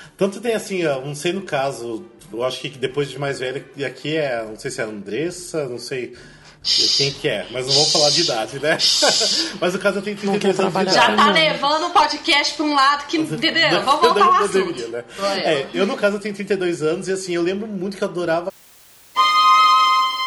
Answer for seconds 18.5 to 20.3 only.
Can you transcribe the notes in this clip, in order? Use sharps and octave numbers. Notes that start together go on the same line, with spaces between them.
C6 D#6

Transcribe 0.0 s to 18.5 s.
Tanto tem assim, ó, não sei no caso, eu acho que depois de mais velho, e aqui é, não sei se é a Andressa, não sei quem que é, mas não vamos falar de idade, né? mas no caso eu tenho 33 quer anos de trabalhar idade. Já tá levando o podcast pra um lado que. Entendeu? Não, Vamos voltar ao não assunto. deveria, né? É, eu, no caso, tenho 32 anos e assim, eu lembro muito que eu adorava